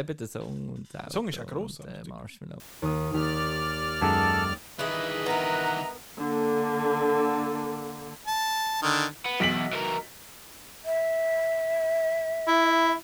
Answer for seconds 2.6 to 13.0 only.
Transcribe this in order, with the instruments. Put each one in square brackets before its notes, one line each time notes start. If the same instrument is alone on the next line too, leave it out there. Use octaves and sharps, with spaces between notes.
[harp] D#2 D#6
[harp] D#2 G4 [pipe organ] D5 F6
[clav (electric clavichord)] F#2 D#3 G#3 [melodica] A4 A5 [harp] G5 D#6 G#6
[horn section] G2 B4 D#5 [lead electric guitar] D#3 E3 [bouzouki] E4 G#4
[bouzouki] B3 A#4 [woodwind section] E5 F#5 A#5
[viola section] D3 A#3
[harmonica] A5
D3 D#3
[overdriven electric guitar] B3
[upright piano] B1 B6 F#7 [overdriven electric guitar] E2
[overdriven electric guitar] E3 A#4
[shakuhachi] E5
[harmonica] E4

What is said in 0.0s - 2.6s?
eben der Song und der Song ist auch grossartig. Und der Marshmallow